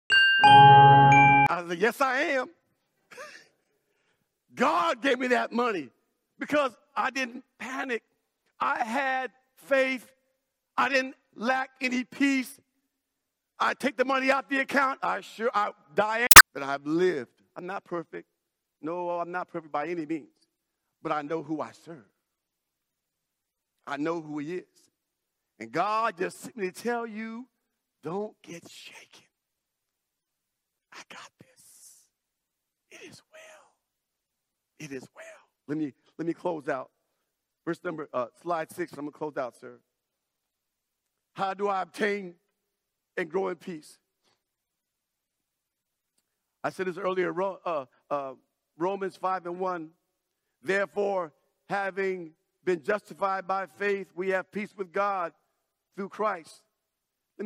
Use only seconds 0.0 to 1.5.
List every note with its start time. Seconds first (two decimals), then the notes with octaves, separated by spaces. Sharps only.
0.10 G6 F7
0.44 B1 C#3 G#5 G7
1.12 D7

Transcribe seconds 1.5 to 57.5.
I said, Yes, I am. God gave me that money because I didn't panic. I had faith. I didn't lack any peace. I take the money out the account. I sure I die but I've lived. I'm not perfect. No, I'm not perfect by any means. But I know who I serve. I know who he is. And God just simply tell you, don't get shaken. I got this. It is well. It is well. Let me let me close out. Verse number uh, slide six. I'm gonna close out, sir. How do I obtain and grow in peace? I said this earlier. Uh, uh, Romans five and one. Therefore, having been justified by faith, we have peace with God through Christ. Let